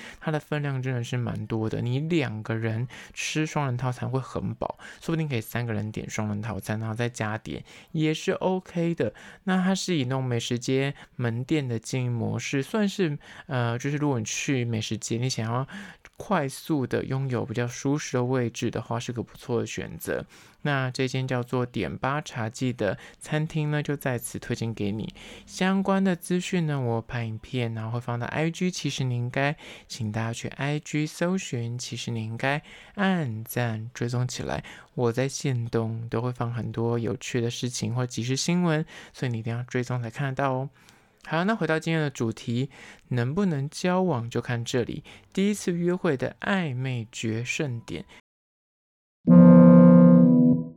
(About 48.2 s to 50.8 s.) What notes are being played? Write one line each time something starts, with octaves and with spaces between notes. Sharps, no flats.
D3 E3 F3 B3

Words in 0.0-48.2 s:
它的分量真的是蛮多的，你两个人吃双人套餐会很饱，说不定可以三个人点双人套餐，然后再加点也是 OK 的。那它是以那种美食街门店的经营模式，算是呃，就是如果你去美食街，你想要。快速的拥有比较舒适的位置的话，是个不错的选择。那这间叫做点八茶记的餐厅呢，就在此推荐给你。相关的资讯呢，我拍影片，然后会放到 IG。其实你应该，请大家去 IG 搜寻，其实你应该 按赞追踪起来。我在限动都会放很多有趣的事情或即时新闻，所以你一定要追踪才看得到哦。好，那回到今天的主题，能不能交往就看这里。第一次约会的暧昧决胜点，